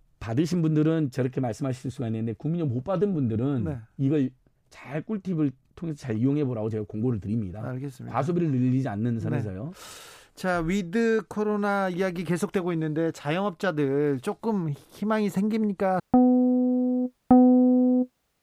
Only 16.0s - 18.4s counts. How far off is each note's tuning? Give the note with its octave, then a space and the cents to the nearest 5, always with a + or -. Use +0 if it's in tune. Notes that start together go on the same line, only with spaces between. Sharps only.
B3 +25
B3 +30